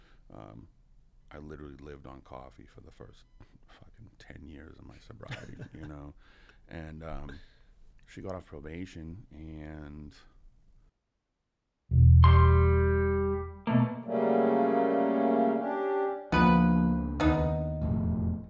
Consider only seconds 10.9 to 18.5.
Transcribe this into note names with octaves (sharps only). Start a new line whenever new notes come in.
E1
G3 C6
B2 A3 A#3
C#3 F#3 G3 A3 A#3 C#4
C#4 D4 G4
C#2 F3 A#3 B3 D4 B4
D#2 B3 D#4
E1 F2 A2